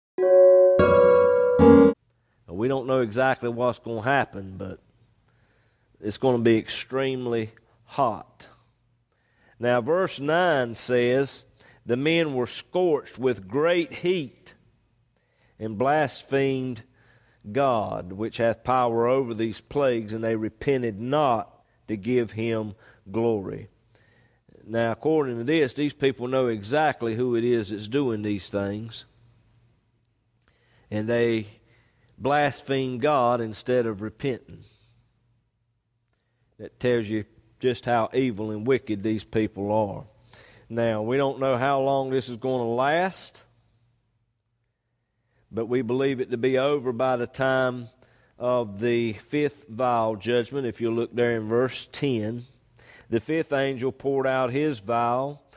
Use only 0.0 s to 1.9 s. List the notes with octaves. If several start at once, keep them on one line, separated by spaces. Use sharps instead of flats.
F#4 C#5
B4 C#5 D5 F6
G#3 A#3 C#4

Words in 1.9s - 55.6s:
We don't know exactly what's going to happen, but it's going to be extremely hot. Now, verse 9 says, The men were scorched with great heat and blasphemed God, which hath power over these plagues, and they repented not to give him glory. Now, according to this, these people know exactly who it is that's doing these things. And they blaspheme God instead of repenting. that tells you just how evil and wicked these people are. Now, we don't know how long this is going to last, but we believe it to be over by the time of the fifth vial judgment. If you look there in verse 10, the fifth angel poured out his vial